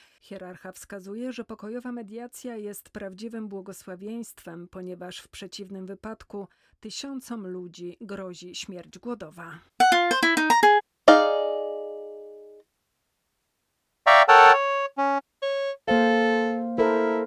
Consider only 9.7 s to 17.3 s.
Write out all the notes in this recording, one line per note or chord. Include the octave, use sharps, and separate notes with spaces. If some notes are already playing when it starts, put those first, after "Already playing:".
F#5
F4
C5
E4
D#4
A#5
G#4
D#4 G#4 D5 F5
D5 E5 F5 G5 A#5 C#6
A4 A#4 C#5 F#5 G5 A5
C#5
C#4
C#5
A#3 A4 C5 F5
E4 A4 A#4 C5